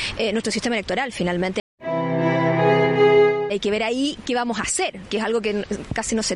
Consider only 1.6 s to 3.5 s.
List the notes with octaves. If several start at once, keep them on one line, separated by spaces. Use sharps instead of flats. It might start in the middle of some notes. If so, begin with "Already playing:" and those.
C3 E3 E4
E4
G#4
G#4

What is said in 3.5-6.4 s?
Hay que ver ahí qué vamos a hacer, que es algo que casi no se